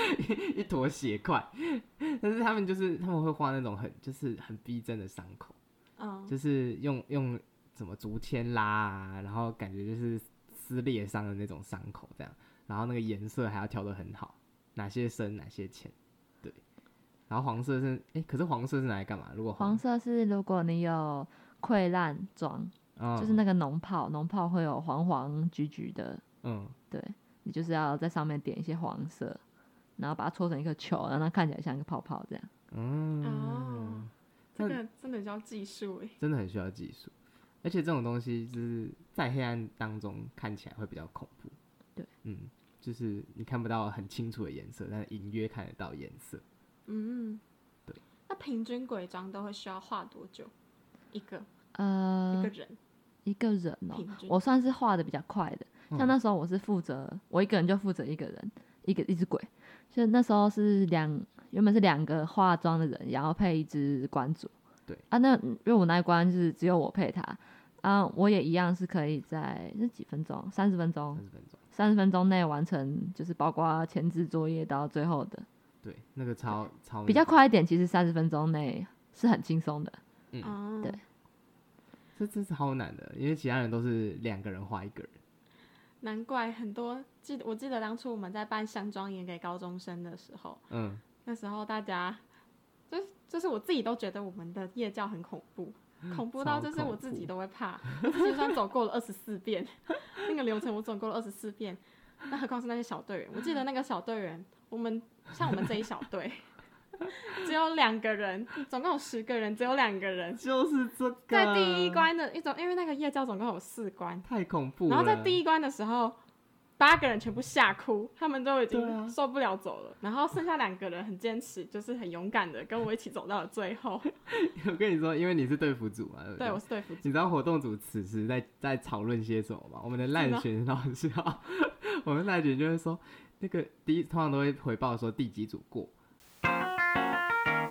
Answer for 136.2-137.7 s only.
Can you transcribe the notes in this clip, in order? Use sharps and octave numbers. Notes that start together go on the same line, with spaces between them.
F3 A#3 C#4 C5
F#4
F4
F3 A#3 C#4 F#4
F4
A#4
D#3 A#3 C#4 A#4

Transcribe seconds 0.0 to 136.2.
一坨血块。但是他们就是他们会画那种很就是很逼真的伤口，嗯，就是用用什么竹签拉啊，然后感觉就是撕裂伤的那种伤口这样，然后那个颜色还要调的很好，哪些深哪些浅，对。然后黄色是哎、可是黄色是拿来干嘛？如果黄。色是如果你有溃烂妆，哦就是那个脓泡，脓泡会有黄黄橘橘的，嗯。对你就是要在上面点一些黄色，然后把它搓成一个球，让它看起来像一个泡泡这样。嗯哦，这那个真的叫技术诶。真的很需要技术，而且这种东西就是在黑暗当中看起来会比较恐怖。对，嗯，就是你看不到很清楚的颜色，但是隐约看得到颜色。嗯，对。那平均鬼妆都会需要画多久？一个呃、一呃个，人一个人哦？我算是画的比较快的，嗯像那时候我是负责，我一个人就负责一个人，一个一只鬼。就那时候是两，原本是两个化妆的人，然后配一只关主。对。啊，那因为我那一关就是只有我配他。啊，我也一样是可以在是几分钟，三十分钟？三，十分钟，三十分钟内完成，就是包括前置作业到最后的，对，那个超超比较快一点。其实三十分钟内是很轻松的。嗯。哦，对。这这是超难的，因为其他人都是两个人画一个人。难怪很多记得，我记得当初我们在办香妆演给高中生的时候，嗯，那时候大家就是就是我自己都觉得我们的夜教很恐怖，恐怖到就是我自己都会怕。我自己就算走过了二十四遍那个流程，我走过了二十四遍，那何况是那些小队员？我记得那个小队员，我们像我们这一小队。只有两个人，总共有十个人，只有两个人。就是这个，在第一关的一种，因为那个夜教总共有四关，太恐怖了。然后在第一关的时候，八个人全部吓哭，他们都已经受不了走了，然后剩下两个人很坚持，就是很勇敢的跟我一起走到了最后。我跟你说，因为你是队服组嘛，对我是队服组。你知道活动组此时在在讨论些什么吗？我们的赖群老师啊，我们赖群就会说，那个第一通常都会回报说第几组过，